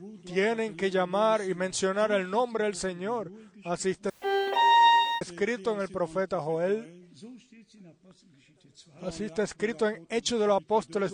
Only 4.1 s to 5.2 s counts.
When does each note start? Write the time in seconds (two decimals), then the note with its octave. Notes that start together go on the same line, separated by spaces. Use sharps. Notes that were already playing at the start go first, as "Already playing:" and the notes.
4.24 G4
4.54 A#5